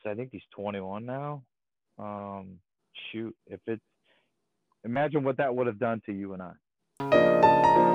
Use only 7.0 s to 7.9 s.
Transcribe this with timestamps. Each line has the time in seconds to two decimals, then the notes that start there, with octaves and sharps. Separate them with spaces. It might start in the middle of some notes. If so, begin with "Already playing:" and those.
Already playing: C#3
7.12 F3 A#3 D4 D#5
7.43 C#3 A5
7.64 A#5
7.74 F3 A#3 D4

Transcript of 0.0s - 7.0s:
I think he's 21 now. Um, shoot, if it's, imagine what that would have done to you and I.